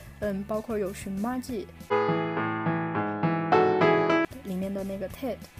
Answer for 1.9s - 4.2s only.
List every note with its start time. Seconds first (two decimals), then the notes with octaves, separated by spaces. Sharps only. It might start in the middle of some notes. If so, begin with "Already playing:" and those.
Already playing: A2 G#4 B4
2.08 E3
2.37 A2
2.66 E3
2.95 G#2
3.23 E3
3.52 G#2 F#4 A4
3.81 E3 E4 G#4
4.10 E4